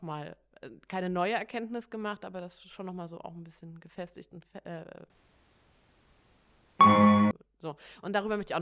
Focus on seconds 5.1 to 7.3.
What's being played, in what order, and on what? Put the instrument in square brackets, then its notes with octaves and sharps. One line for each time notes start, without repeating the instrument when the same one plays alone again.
[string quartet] G#2 [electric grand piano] C#6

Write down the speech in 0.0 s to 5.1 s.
mal äh, keine neue Erkenntnis gemacht, aber das ist schon noch mal so auch ein bisschen gefestigt und äh,